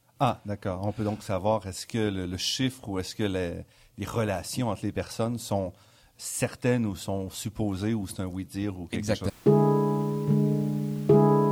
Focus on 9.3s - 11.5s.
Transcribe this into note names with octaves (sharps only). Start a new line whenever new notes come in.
D3 G#3 E4 G#4
D3 G#3
D3 G#3 E4 G#4